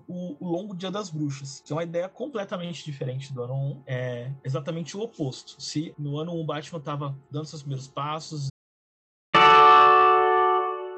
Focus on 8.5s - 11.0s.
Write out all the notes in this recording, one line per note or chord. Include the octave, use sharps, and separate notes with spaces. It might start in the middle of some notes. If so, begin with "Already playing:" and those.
F#4 A4 D5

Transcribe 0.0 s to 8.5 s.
o, o Longo Dia das Bruxas, que é uma ideia completamente diferente do ano 1. É exatamente o oposto. Se no ano 1 o Batman tava dando seus primeiros passos,